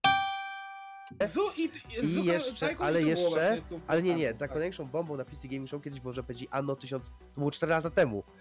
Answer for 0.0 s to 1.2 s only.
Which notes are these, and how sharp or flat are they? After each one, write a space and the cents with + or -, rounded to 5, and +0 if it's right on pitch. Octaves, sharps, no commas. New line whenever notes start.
G5 +0 D6 -10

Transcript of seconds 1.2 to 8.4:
się, Zoo i, I jeszcze, Tycoon ale było jeszcze, ale nie, nie, tak, taką tak. największą bombą na PC Gaming Show kiedyś może powiedzieć Anno 1000, to było 4 lata temu,